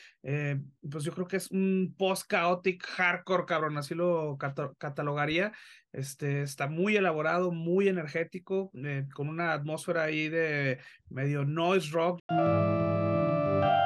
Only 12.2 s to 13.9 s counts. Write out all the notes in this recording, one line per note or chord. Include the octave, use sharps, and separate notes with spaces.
E3 F5
D5 E5
G#2
E3
G#2
E3
D3
D3
G2
F5 G5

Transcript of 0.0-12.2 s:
Eh, pues yo creo que es un post-chaotic hardcore, cabrón, así lo catalogaría. Este, está muy elaborado, muy energético, eh, con una atmósfera ahí de medio noise rock,